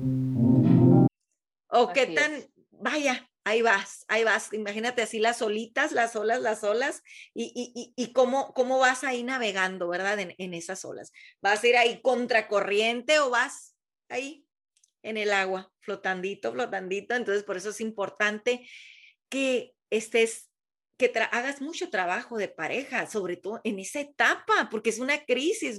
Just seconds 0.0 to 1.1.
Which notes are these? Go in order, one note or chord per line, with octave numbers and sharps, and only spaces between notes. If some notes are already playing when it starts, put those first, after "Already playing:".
Already playing: C3
A#2
C3
A#2 D#3
C3 F3
C3 F3
D#3 G3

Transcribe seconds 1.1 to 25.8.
O qué tan, vaya, ahí vas, ahí vas. Imagínate así las olitas, las olas, las olas, y, y, cómo, cómo vas ahí navegando, ¿verdad? En, en, esas olas. ¿Vas a ir ahí contracorriente o vas ahí en el agua, flotandito, flotandito? Entonces, por eso es importante que estés que hagas mucho trabajo de pareja, sobre todo en esa etapa, porque es una crisis,